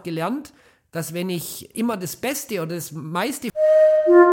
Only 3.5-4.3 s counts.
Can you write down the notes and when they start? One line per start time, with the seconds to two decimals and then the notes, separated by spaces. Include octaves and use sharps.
3.57 D#5
4.07 F4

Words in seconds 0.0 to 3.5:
gelernt, dass wenn ich immer das Beste oder das meiste